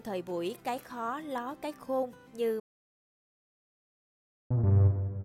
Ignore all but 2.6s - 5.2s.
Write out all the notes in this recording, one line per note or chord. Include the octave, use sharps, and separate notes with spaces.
B2
A#2
G2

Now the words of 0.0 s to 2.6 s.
thời buổi cái khó ló cái khôn như